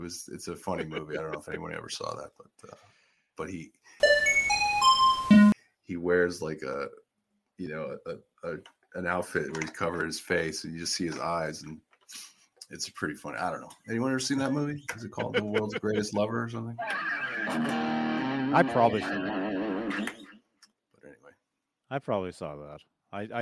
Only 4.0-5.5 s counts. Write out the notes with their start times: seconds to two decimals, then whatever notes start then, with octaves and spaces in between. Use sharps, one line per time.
4.03 D5
4.26 C#7
4.50 G#5
4.82 C6
5.31 G#3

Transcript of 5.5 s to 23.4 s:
he wears like a you know a, a an outfit where he covers his face and you just see his eyes and it's pretty funny. I don't know. Anyone ever seen that movie? Is it called The World's Greatest Lover or something? I probably saw that. But anyway. I probably saw that. I, I